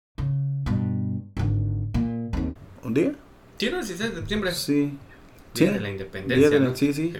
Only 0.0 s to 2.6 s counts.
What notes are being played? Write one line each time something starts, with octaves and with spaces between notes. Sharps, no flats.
C#3
G2 B2
G#1 D3
A#2
D#2 C4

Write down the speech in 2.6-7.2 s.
¿Un día? Sí, no, el 16 de septiembre. Sí. Día sí. de la independencia. Día de ¿no? Sí, sí.